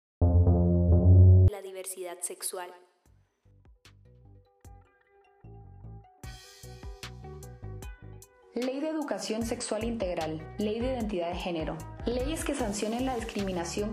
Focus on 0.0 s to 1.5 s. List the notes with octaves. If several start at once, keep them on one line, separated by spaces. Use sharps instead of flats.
F2
F2
F2
F#2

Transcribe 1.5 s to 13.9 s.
la diversidad sexual. Ley de Educación Sexual Integral, Ley de Identidad de Género, leyes que sancionen la discriminación